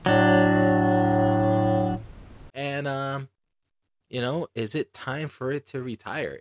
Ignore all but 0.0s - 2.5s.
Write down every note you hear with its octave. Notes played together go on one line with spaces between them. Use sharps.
A2 F#3 D4